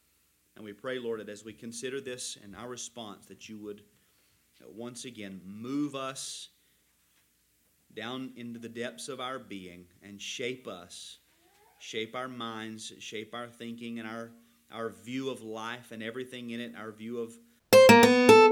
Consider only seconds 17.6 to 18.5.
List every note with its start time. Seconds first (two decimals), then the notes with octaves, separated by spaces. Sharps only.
17.73 C5
17.89 A#3
18.03 B3
18.29 A4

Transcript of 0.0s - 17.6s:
And we pray, Lord, that as we consider this and our response, that you would uh, once again move us down into the depths of our being and shape us, shape our minds, shape our thinking and our, our view of life and everything in it, our view of,